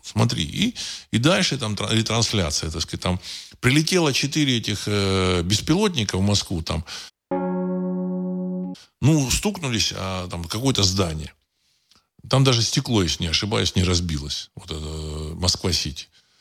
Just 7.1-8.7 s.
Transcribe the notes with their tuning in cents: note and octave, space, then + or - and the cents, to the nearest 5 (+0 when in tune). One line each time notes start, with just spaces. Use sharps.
F#3 -25 C#4 +0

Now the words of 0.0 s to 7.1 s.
Смотри. И, и дальше там ретрансляция, так сказать, там прилетело четыре этих э, беспилотника в Москву, там,